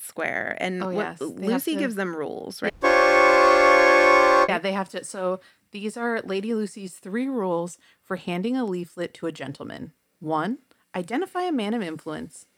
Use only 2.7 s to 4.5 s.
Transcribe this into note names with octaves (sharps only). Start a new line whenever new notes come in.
D4 F4 G4 C5 C#5 C#6